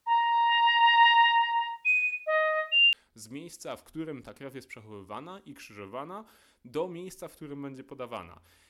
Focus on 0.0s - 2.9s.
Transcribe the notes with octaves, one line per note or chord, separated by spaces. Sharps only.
A#5
D#7
D#5
F7